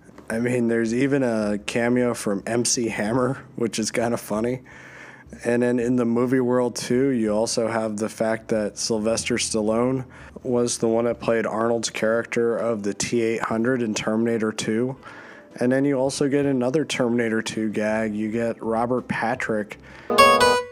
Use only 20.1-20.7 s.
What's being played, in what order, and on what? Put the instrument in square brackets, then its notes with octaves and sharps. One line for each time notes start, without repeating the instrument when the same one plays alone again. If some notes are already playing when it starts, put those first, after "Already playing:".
Already playing: [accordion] A#2 G#3 B3
[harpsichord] C#5
B4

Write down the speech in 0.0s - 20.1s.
I mean, there's even a cameo from MC Hammer, which is kind of funny. And then in the movie world, too, you also have the fact that Sylvester Stallone was the one that played Arnold's character of the T 800 in Terminator 2. And then you also get another Terminator 2 gag. You get Robert Patrick.